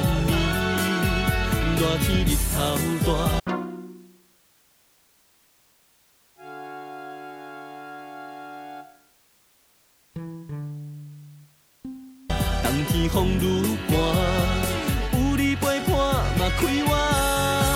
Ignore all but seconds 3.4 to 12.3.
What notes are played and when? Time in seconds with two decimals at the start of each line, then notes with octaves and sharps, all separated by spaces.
3.47 F#3 B3 D#4 F4 F#4
6.38 D3 F#4 F5 G#5
10.16 E3
10.49 D3
11.85 C4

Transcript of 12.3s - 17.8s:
冬天风愈寒，有你陪伴嘛开我。